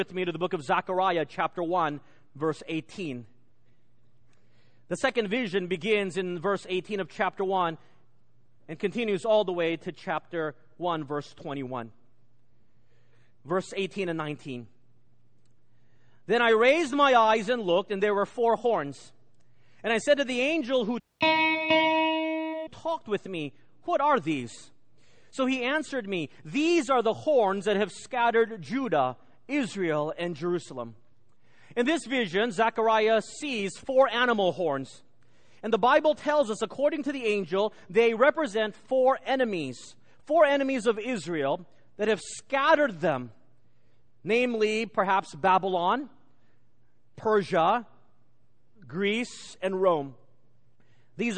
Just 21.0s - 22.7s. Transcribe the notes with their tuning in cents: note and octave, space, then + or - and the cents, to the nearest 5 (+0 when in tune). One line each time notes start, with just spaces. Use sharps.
D#4 +35
D#4 +40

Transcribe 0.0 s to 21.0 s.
with me to the book of Zechariah, chapter 1, verse 18. The second vision begins in verse 18 of chapter 1 and continues all the way to chapter 1, verse 21. Verse 18 and 19. Then I raised my eyes and looked, and there were four horns. And I said to the angel who